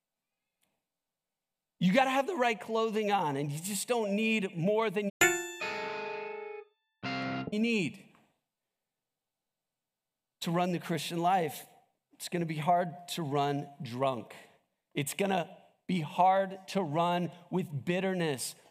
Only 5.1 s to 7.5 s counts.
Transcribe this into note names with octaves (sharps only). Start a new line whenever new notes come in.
F4 F#4 A5
G#4 A4 D#5
C2 C4 F5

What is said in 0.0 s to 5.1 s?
You got to have the right clothing on, and you just don't need more than